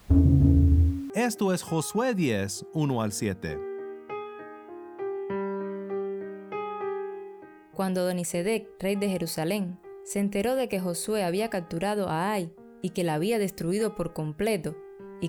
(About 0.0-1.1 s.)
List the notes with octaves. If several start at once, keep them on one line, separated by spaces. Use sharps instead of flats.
E2 C#4
C#3 C#4
E2 C#4
E2
E2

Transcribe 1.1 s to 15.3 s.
esto es Josué 10, 1 al 7. Cuando Donisedec, rey de Jerusalén, se enteró de que Josué había capturado a Ai y que la había destruido por completo, y